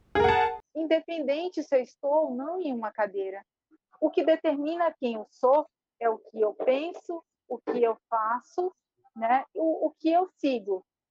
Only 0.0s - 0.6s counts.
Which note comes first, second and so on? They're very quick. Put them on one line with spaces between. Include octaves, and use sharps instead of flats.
G#4 A#4 F#5 A5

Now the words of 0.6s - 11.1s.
independente se eu estou ou não em uma cadeira. O que determina quem eu sou é o que eu penso, o que eu faço, né? O, o que eu sigo